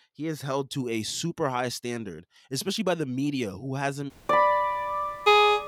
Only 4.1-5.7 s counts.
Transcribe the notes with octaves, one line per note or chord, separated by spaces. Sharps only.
D5 B5
G#4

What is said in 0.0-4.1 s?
He is held to a super high standard, especially by the media, who has him